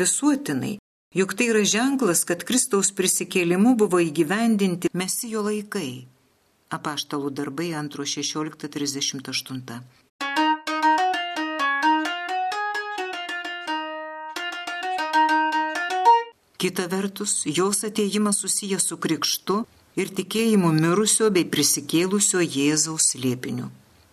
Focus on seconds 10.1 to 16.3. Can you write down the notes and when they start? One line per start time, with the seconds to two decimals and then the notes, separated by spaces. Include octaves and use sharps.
10.21 C#4
10.36 D#4
10.67 D#4
10.83 D#4
10.98 F#4
11.14 F4
11.36 D#4
11.59 C#4
11.83 D#4
12.05 F4
12.29 F#4
12.52 G#4
12.75 G#4
12.98 F#4
13.13 F4
13.29 F4
13.45 F4
13.67 D#4
14.36 F4
14.52 F4
14.67 F4
14.83 F#4
14.98 D#4
15.13 D#4
15.29 D#4
15.52 D#4
15.75 F4
15.90 F#4
16.05 A#4